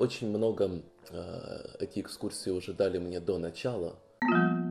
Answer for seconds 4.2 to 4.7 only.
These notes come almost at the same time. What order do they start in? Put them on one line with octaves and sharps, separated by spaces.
B3 A#3 F4 F3 G3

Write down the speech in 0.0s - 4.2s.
очень много э, эти экскурсии уже дали мне до начала